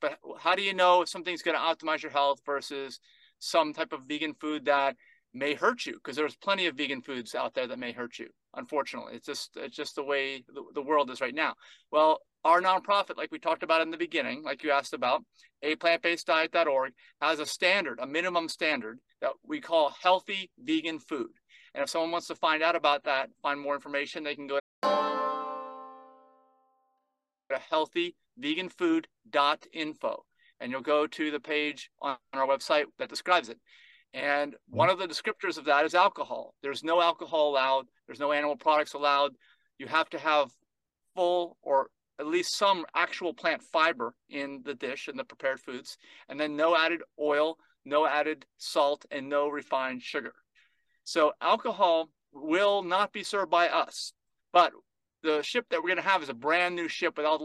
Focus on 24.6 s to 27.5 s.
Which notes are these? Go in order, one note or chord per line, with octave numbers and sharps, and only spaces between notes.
C4 D4 A4